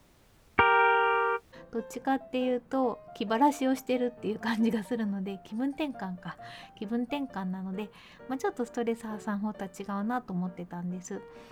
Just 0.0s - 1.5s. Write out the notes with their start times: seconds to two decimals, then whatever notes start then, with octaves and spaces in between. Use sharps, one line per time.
0.59 G4 A#4